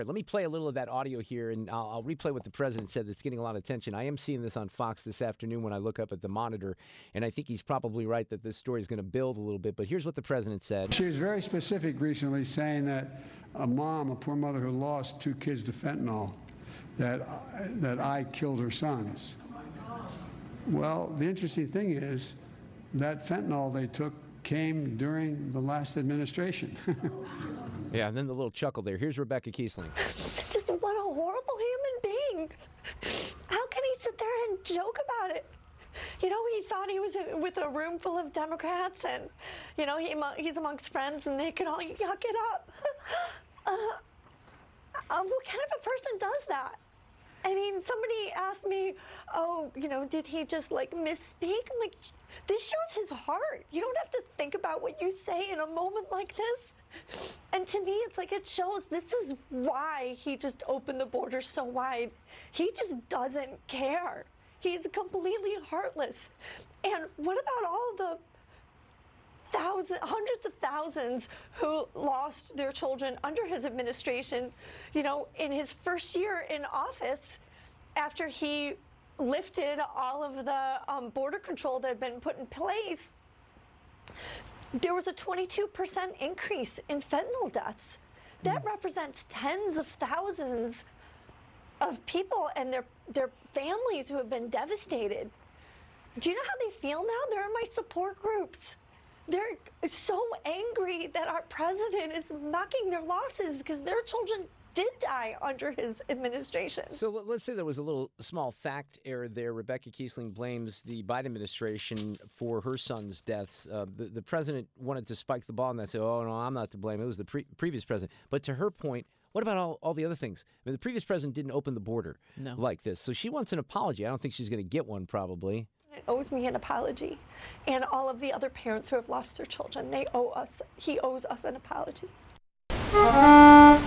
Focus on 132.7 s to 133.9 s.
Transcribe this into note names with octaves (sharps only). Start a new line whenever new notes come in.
G#4
A#3
C#4
D4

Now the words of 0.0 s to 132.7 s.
Let me play a little of that audio here, and I'll, I'll, replay what the president said that's getting a lot of attention. I am seeing this on Fox this afternoon when I look up at the monitor, and I think he's probably right that this story is going to build a little bit. But here's what the president said. She was very specific recently, saying that a mom, a poor mother who lost two kids to fentanyl, that that I killed her sons. Well, the interesting thing is that fentanyl they took came during the last administration. Yeah, and then the little chuckle there. Here's Rebecca Kiesling. Just what a horrible human being. How can he sit there and joke about it? You know, he thought he was with a room full of Democrats, and you know, he he's amongst friends, and they could all yuck it up. Uh, uh, what kind of a person does that? I mean, somebody asked me, "Oh, you know, did he just like misspeak?" I'm like, this shows his heart. You don't have to think about what you say in a moment like this. And to me, it's like it shows this is why he just opened the border so wide. He just doesn't care. He's completely heartless. And what about all the thousands, hundreds of thousands who lost their children under his administration? You know, in his first year in office, after he lifted all of the um, border control that had been put in place, there was a 22% increase in fentanyl deaths. That hmm. represents tens of thousands of people and their, their families who have been devastated. Do you know how they feel now? They're in my support groups. They're so angry that our president is mocking their losses because their children did die under his administration. So let- let's say there was a little small fact error there. Rebecca Kiessling blames the Biden administration for her son's deaths. Uh, the, the president wanted to spike the ball and they said, oh, no, I'm not to blame. It was the pre- previous president. But to her point, what about all, all the other things? I mean, the previous president didn't open the border No. like this. So she wants an apology. I don't think she's going to get one, probably. It owes me an apology. And all of the other parents who have lost their children, they owe us, he owes us an apology.